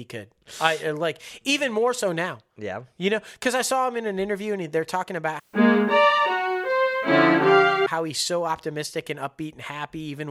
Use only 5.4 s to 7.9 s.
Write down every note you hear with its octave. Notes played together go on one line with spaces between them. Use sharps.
G#3 A#3
D5 A#5
F#4
C5
D3 F3 C#4 E4
G4 F5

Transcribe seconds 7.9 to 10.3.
how he's so optimistic and upbeat and happy, even